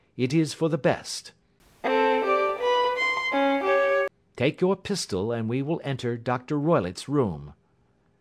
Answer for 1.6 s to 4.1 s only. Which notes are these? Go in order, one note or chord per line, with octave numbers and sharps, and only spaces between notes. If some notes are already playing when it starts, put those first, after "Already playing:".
C4 A4
G4 D5
B4 B5
C6
C#4
G4 C#5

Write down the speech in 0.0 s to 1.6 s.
it is for the best.